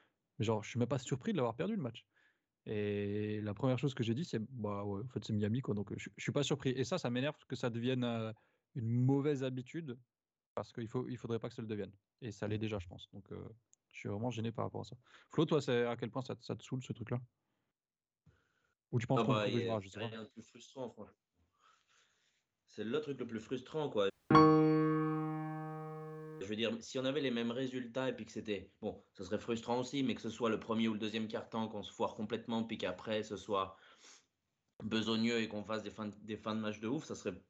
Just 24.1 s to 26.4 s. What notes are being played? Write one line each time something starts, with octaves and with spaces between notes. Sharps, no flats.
D#3 C#6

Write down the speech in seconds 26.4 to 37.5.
Je veux dire, si on avait les mêmes résultats et puis que c'était. Bon, ce serait frustrant aussi, mais que ce soit le premier ou le deuxième quart-temps, qu'on se foire complètement, puis qu'après ce soit besogneux et qu'on fasse des fins, de- des fins de match de ouf, ça serait